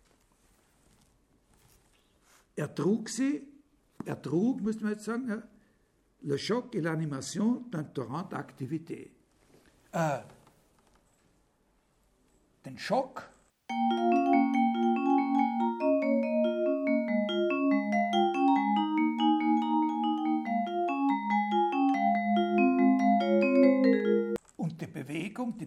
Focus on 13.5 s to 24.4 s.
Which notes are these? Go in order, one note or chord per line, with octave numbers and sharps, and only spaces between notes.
A#3 G5
F4
F5
C#4 F5
G5
A#3
A#3 G5
F4
G5
C#4
G#5
G5
A#3
G#5
A#3 G5
F4 A#5
C#4 D#5
A#3 C#5
A#3 D#5
F4
C#4
A#3
G#3
F4
C#4
G#3
G#3 F5
F4 G5
C#4 G5
A#5
G#3 G#5
D#4 A#5
A#3
D#4 G#5
A#3
G#5
D#4 A#5
A#3
G#5
D#4
G5
A#3
G#3 F5
F4 F5
C#4 G#5
G#3 A#5
G#3 G#5
F4 G#5
C#4 G5
G5
G#3 F5
G#3
F4
C4
G#3
G#3 F5
F4 C#5
C4 C#5
C#5
G#3 C5
G#3 A#4
G#4
F4 A#4